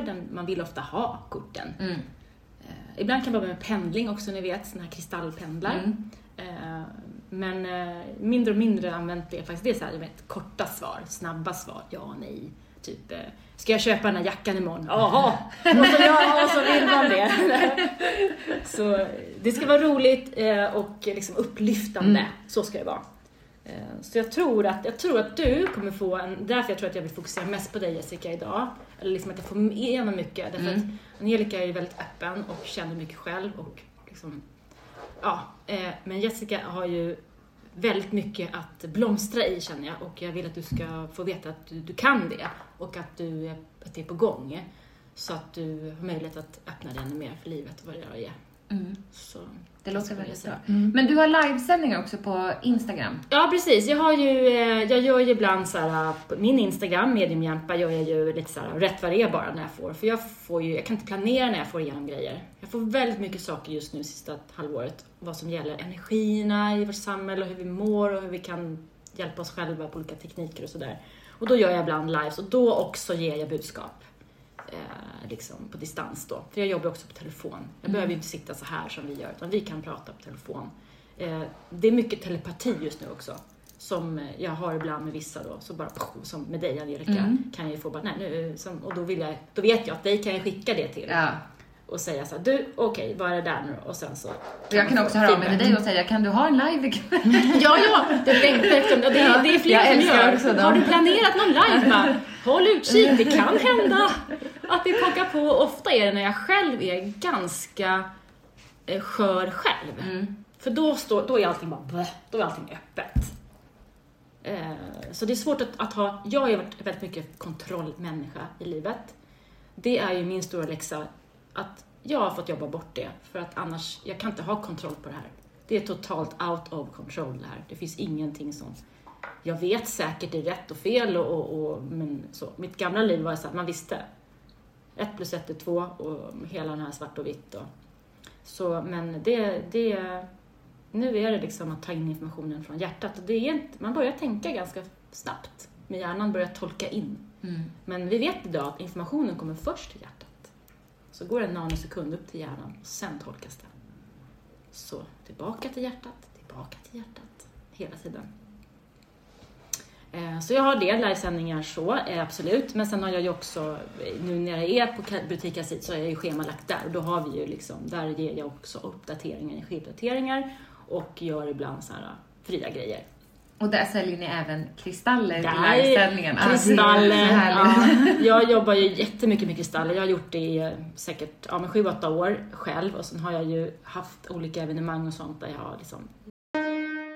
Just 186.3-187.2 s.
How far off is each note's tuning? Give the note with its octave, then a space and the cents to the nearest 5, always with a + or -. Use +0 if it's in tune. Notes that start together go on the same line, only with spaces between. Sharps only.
D#4 -20